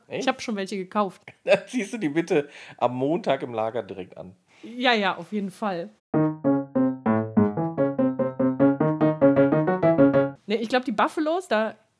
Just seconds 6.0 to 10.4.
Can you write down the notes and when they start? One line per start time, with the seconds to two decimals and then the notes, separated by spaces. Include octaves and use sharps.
6.14 D#3 D#4
6.44 C#3 C#4
6.75 C3 C4
7.06 A2 A3
7.37 G#2 G#3
7.57 E3
7.78 C#3 C#4
7.98 C3 C4
8.19 C3 C4
8.39 C3 C4
8.60 C#3 C#4
8.80 D#3 D#4
9.01 D#3 D#4
9.21 C#3 C#4
9.36 C#3 C#4
9.52 D#3 D#4
9.67 F#3 F#4
9.82 E3 E4
9.98 C#3 C#4
10.13 C#3 C#4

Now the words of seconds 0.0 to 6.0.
Echt? Ich habe schon welche gekauft. Dann ziehst du die bitte am Montag im Lager direkt an. Ja, ja, auf jeden Fall.